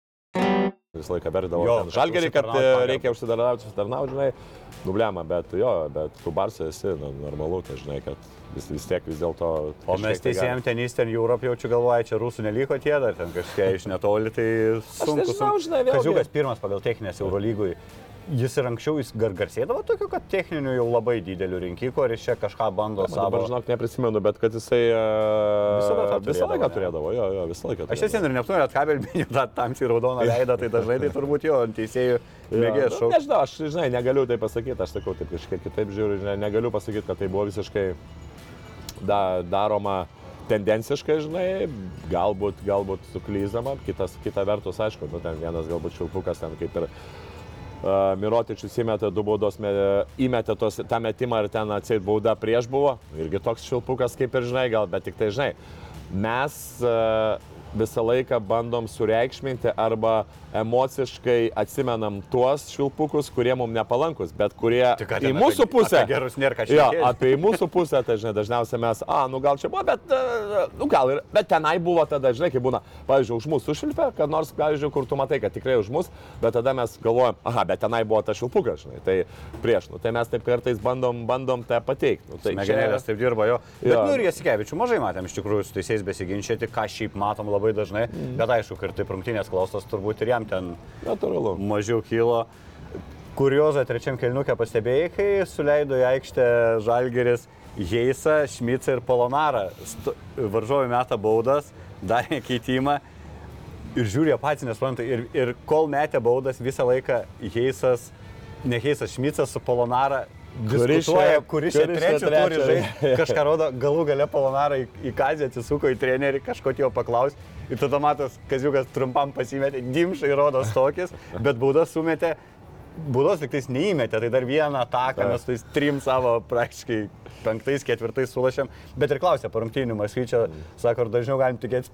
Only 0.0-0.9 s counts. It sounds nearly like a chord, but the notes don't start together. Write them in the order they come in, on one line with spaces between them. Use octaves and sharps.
F#3 B3 G3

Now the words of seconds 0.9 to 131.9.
visą laiką verdavo. Žalgerį, kad e, reikia užsidarnauti, užsitarnauti, žinai, nubliama, bet jo, bet tu Barsai esi, nu, normalu, tai žinai, kad vis, vis tiek vis dėlto... O mes tai teisėjom ten Eastern Europe jaučiu galvoja, čia rusų neliko tie dar ten kažkiek iš netoli, tai sunku. nežinau, žinai, vėlgi. Kažiukas pirmas pagal techninės Eurolygui. Jis ir anksčiau jis gar garsėdavo tokiu, kad techniniu jau labai dideliu rinkiku, ar jis čia kažką bando savo. Dabar, žinok, neprisimenu, bet kad jisai e, Visada tą visą turėdavo, laiką ne? turėdavo, jo, jo, visą laiką. Aš esi ir neptūnė atkabelbinį tą tamsiai raudoną veidą, tai dažnai tai turbūt jo teisėjų mėgės nu, šau. Nežinau, aš žinai, negaliu tai pasakyti, aš sakau taip kažkiek kitaip žiūriu, žinai, negaliu pasakyti, kad tai buvo visiškai da, daroma tendenciškai, žinai, galbūt, galbūt suklyzama, kitas, kita vertus, aišku, nu, ten vienas galbūt šilpukas ten kaip ir uh, Mirotičius įmetė du baudos, me, įmetė tos, tą metimą ir ten atseit bauda prieš buvo, irgi toks šilpukas kaip ir žinai, gal, bet tik tai žinai, mes visą laiką bandom sureikšminti arba emociškai atsimenam tuos švilpukus, kurie mums nepalankus, bet kurie ką į mūsų apie- pusę. apie gerus nėr ką Jo, apie į mūsų pusę, tai žinai, dažniausiai mes, a, nu gal čia buvo, bet, e, nu gal ir, bet tenai buvo tada, žinai, kaip būna, pavyzdžiui, už mūsų švilpė, kad nors, pavyzdžiui, kur tu matai, kad tikrai už mus, bet tada mes galvojam, aha, bet tenai buvo ta švilpukas, žinai, tai prieš, nu, tai mes taip kartais bandom, bandom tą pateikti. Nu, tai Smegenėlės taip dirba jo. Bet Jo. nu ir Jasikevičių mažai matėm iš tikrųjų su teisėjais besiginčyti, ką šiaip matom labai dažnai. Mm. Bet aišku, kad taip rungtynės klaustos turbūt ir jam ten Natūralu. mažiau kilo. Kuriozą trečiam kelniukė pastebėjai, kai suleido į aikštę Žalgeris Heisa, Šmicą ir Polonarą. Varžovai meta baudas, darė keitimą ir žiūri patys nesupranta. Ir, ir kol metė baudas visą laiką Heisas, ne Heisas, Šmicas su Polonara diskutuoja, kuris čia trečią turi žaisti. Kažką rodo, galų gale Polonara į, kazį atsisuko į trenerį, kažko jo paklaus. Ir tada matos, Kaziukas trumpam pasimetė, dimšai rodo stokis, bet baudas sumetė. Baudos tik tais neįmetė, tai dar vieną ataką mes tais trim savo praktiškai penktais, ketvirtais sulašėm. Bet ir klausė po rungtynių, Maskvyčio, sako, ar dažniau galim tikėtis